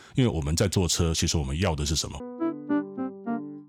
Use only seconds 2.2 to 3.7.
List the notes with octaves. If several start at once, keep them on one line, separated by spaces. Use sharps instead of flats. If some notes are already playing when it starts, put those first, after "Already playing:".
Already playing: B3
D3 E4
G3 D4
G3 C4
D3 A#3